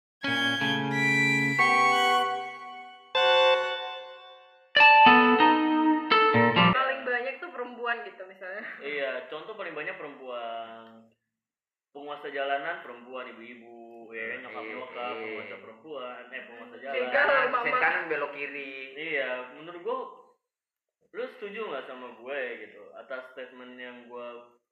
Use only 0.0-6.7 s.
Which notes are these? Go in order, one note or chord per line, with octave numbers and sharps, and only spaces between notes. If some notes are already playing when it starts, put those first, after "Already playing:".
A#2 C#4 G6 G#6
C#3 A3
B6 D7
B3 G4 C#6
F#6
F#4 C5 F#5 A5 A6
D5 A5
B3 A4
D#4
A4
A#2
F3 G3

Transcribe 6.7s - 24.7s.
Paling banyak tuh perempuan gitu misalnya. Iya, contoh paling banyak perempuan. Penguasa jalanan perempuan, ibu-ibu, ya Hmm, nyokap nyokap, iya. penguasa perempuan, eh penguasa jalan. kanan belok kiri Iya, menurut gua lu setuju nggak sama gue gitu atas statement yang gua